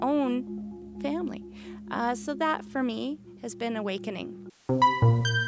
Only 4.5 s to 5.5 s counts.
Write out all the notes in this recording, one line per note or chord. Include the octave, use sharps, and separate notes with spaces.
C3
B5
A#2
G6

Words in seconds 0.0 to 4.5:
own family. Uh, so that for me has been awakening